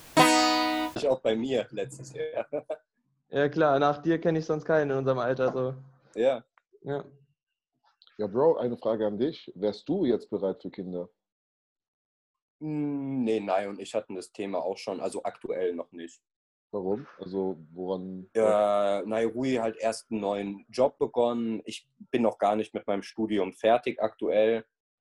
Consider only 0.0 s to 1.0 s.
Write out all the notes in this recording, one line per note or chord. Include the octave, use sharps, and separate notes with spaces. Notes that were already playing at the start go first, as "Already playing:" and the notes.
B3 D#4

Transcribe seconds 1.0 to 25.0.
ich auch bei mir letztes Jahr. Ja klar, nach dir kenne ich sonst keinen in unserem Alter. So. Ja. Ja. Ja, Bro, eine Frage an dich. Wärst du jetzt bereit für Kinder? Hm, nee, nein, und ich hatten das Thema auch schon, also aktuell noch nicht. Warum? Also woran? Ja, Nairui halt erst einen neuen Job begonnen. Ich bin noch gar nicht mit meinem Studium fertig aktuell.